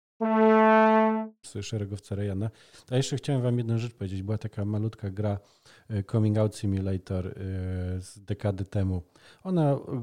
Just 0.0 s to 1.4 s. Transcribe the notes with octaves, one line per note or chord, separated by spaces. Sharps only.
A3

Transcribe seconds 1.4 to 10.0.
z szeregowca Rejana. A jeszcze chciałem wam jedną rzecz powiedzieć. Była taka malutka gra y, Coming Out Simulator y, z dekady temu. Ona